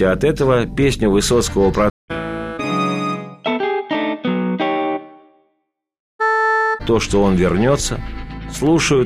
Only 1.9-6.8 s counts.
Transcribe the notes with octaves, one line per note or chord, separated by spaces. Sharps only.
A1 D#2 A2 E3
C#3 E3 F#3 G#3 C#4 D4 D#6
B3 A4 E5
G4 G#4
A3 D4 D#4
F#3 B3
D#4 G4 C#5
A4